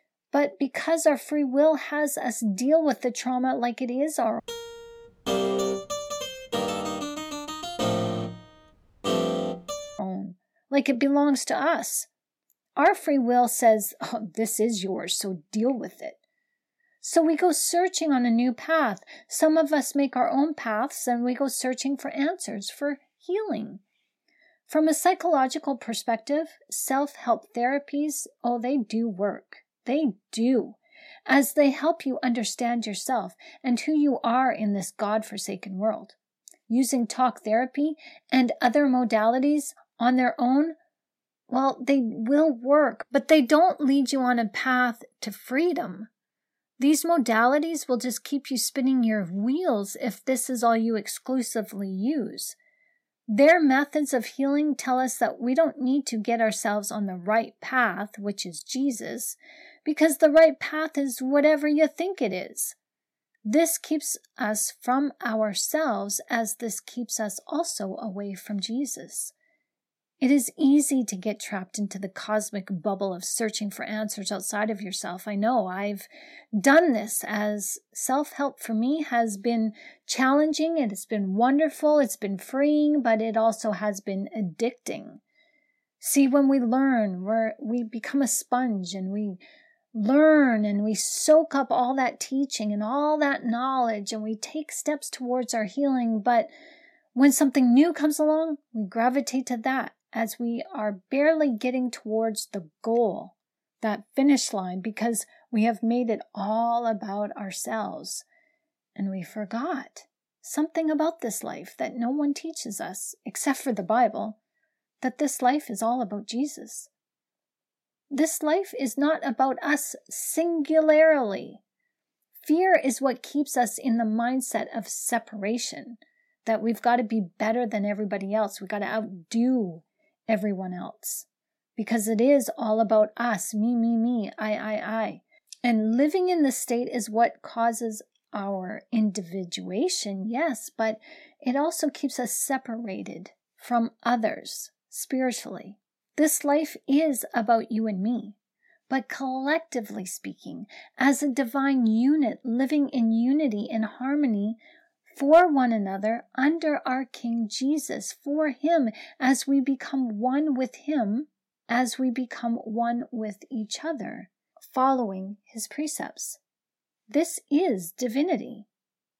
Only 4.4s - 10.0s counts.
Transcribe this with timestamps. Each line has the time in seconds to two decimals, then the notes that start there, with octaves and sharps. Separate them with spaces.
4.48 A#4
5.27 C2 C3 G3 A#3 C5
5.59 D5
5.90 D5
6.10 D5
6.21 C5
6.53 G2 D#3 A#3 A#4
6.68 A4
6.85 D#4
7.01 D4
7.17 D#4
7.31 D4
7.48 D#4
7.63 F4
7.79 A#1 A2 F3 A3 C4 D#4
9.05 G2 F3 A3 C4 G4
9.69 D5